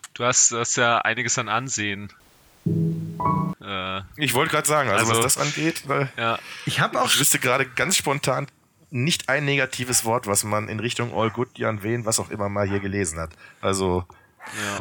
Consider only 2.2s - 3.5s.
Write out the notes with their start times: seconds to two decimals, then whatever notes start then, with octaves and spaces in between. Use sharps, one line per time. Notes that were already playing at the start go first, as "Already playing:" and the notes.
2.66 G#2 E3 G#3
3.20 B5
3.25 D#3 F#3 C#6